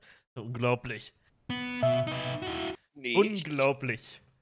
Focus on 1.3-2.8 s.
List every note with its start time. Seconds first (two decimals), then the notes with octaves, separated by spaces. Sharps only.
1.50 B3
1.83 B2 E5
2.07 D#4 B4
2.42 E4 F#4